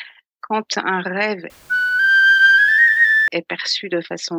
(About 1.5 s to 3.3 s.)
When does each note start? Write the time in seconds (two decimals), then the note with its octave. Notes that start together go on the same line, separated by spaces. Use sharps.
1.70 F#6
1.99 G6
2.58 G#6
2.68 A6
2.79 A#6
2.88 A6
2.97 A#6
3.04 A6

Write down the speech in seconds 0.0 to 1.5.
quand un rêve